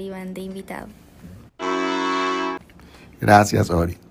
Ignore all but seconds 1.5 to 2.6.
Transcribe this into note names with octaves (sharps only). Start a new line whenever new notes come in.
F#2 E4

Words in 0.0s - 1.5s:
Iván de invitado.